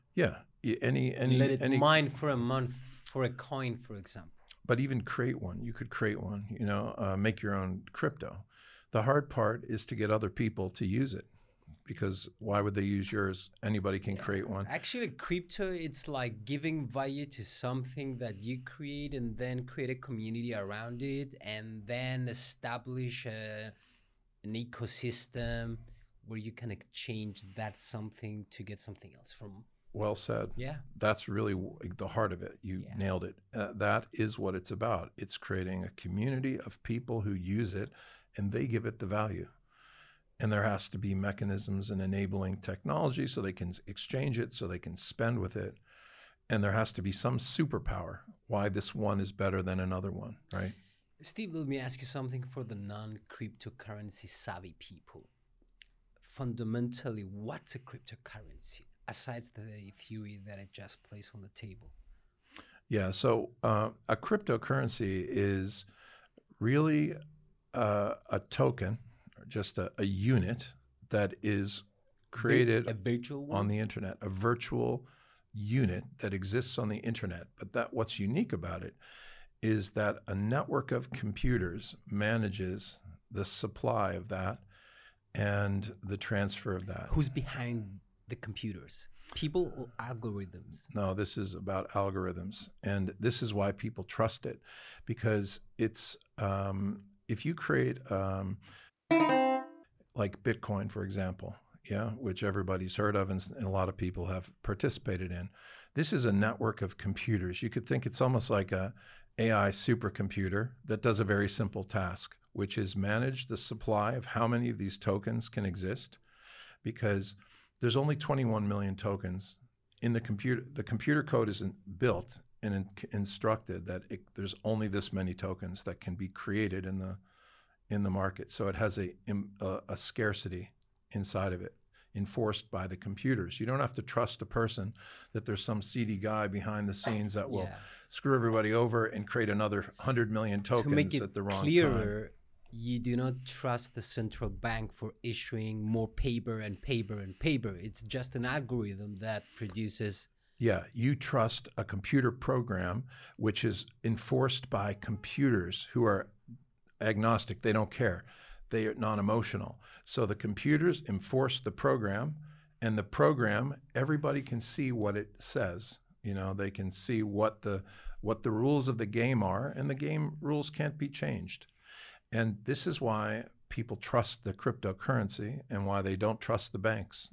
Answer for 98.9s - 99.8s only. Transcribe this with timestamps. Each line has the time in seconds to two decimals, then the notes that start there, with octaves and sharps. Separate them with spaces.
99.11 E4
99.20 D#4
99.29 C4